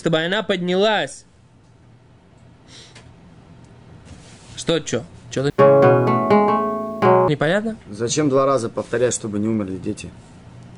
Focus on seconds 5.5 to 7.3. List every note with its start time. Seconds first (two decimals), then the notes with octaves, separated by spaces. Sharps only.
5.58 A2 C#3 E3 G#3 C#4
5.82 B2 B3
6.07 A3
6.30 G#3
6.48 A3
7.02 B2 F#3 G#3